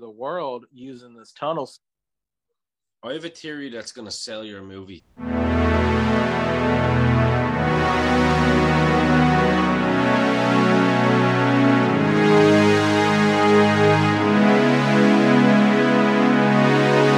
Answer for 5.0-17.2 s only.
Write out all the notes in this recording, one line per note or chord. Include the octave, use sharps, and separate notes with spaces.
E2 B2 A3
D#2 D#3 F#3 B3 F#4
B2 F#3 A3 C#4
G#2 D#3 G#3 D#4 G#4
C#3 G#3 B3 E4
C#3 G#3 B3 D#4 F#4